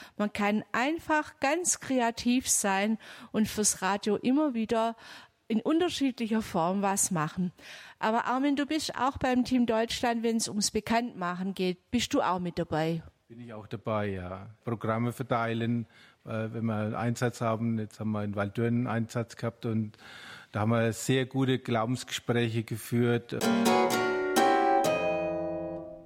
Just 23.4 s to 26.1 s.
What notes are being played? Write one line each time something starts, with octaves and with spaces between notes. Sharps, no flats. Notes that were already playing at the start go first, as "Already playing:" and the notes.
C3 G3 A#3 C#4
E3 A#3 F#4 G#4 B4 C#5
D4 F#4 A#4
C4 C#4 E4 F#4 G4 C#5
F2 E3 D#5